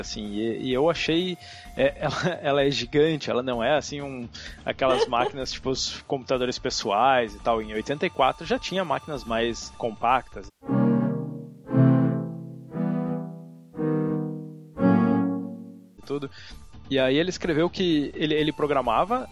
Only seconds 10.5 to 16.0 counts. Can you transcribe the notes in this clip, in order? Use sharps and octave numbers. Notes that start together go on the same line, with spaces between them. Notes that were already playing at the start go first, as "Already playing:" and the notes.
C3 D#3 G3 A#3 C#4
C3 E3 A3 C4
E3 G3 B3
D#3 G3 B3
A2 F#3 A#3 C#4